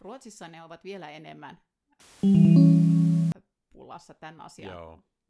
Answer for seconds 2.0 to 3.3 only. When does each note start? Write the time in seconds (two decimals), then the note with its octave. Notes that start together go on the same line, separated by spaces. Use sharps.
2.23 G3
2.35 E3
2.45 E3
2.56 C#4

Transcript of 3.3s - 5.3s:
pulassa tämän asian joo.